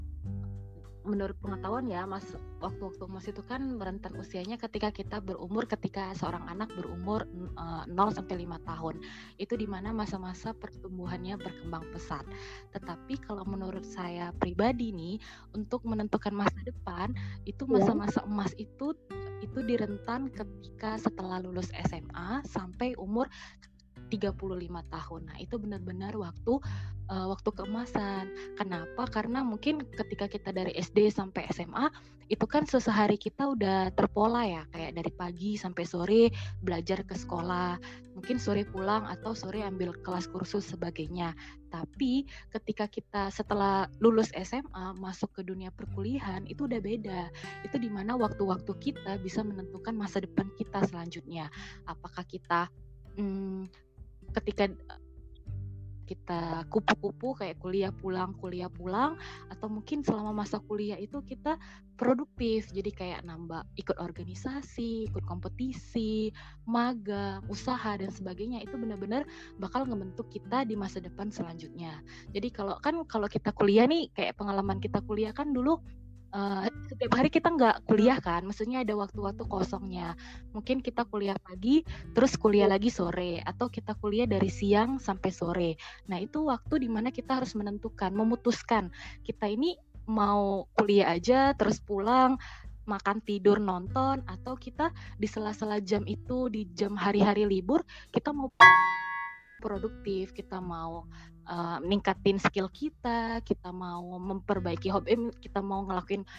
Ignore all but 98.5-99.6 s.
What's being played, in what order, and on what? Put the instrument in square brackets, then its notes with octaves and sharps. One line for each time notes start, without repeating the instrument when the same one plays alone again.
[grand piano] A#5 C#6 G#6 B6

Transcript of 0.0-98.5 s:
menurut pengetahuan ya mas waktu-waktu emas itu kan merentan usianya ketika kita berumur ketika seorang anak berumur uh, 0 sampai 5 tahun. Itu di mana masa-masa pertumbuhannya berkembang pesat. Tetapi kalau menurut saya pribadi nih untuk menentukan masa depan itu iya. masa-masa emas itu itu direntan ketika setelah lulus SMA sampai umur 35 tahun. Nah, itu benar-benar waktu uh, waktu keemasan. Kenapa? Karena mungkin ketika kita dari SD sampai SMA itu kan sesehari kita udah terpola ya, kayak dari pagi sampai sore belajar ke sekolah, mungkin sore pulang atau sore ambil kelas kursus sebagainya. Tapi ketika kita setelah lulus SMA masuk ke dunia perkuliahan itu udah beda. Itu di mana waktu-waktu kita bisa menentukan masa depan kita selanjutnya. Apakah kita hmm, ketika kita kupu-kupu kayak kuliah pulang kuliah pulang atau mungkin selama masa kuliah itu kita produktif. Jadi kayak nambah ikut organisasi ikut kompetisi magang usaha dan sebagainya itu benar-benar bakal ngebentuk kita di masa depan selanjutnya. Jadi kalau kan kalau kita kuliah nih kayak pengalaman kita kuliah kan dulu uh, setiap hari kita nggak kuliah kan, maksudnya ada waktu-waktu kosongnya. Mungkin kita kuliah pagi, terus kuliah lagi sore, atau kita kuliah dari siang sampai sore. Nah itu waktu di mana kita harus menentukan, memutuskan kita ini mau kuliah aja, terus pulang, makan tidur nonton atau kita di sela-sela jam itu di jam hari-hari libur kita mau